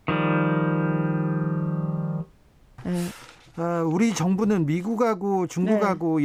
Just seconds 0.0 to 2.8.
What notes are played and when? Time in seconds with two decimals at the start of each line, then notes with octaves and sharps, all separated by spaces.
0.08 D#3 F3 G3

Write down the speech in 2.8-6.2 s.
예. 아, 우리 정부는 미국하고 중국하고 네.